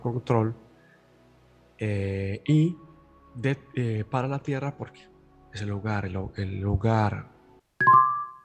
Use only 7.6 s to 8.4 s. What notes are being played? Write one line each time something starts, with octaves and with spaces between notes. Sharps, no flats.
G#6
C6
D6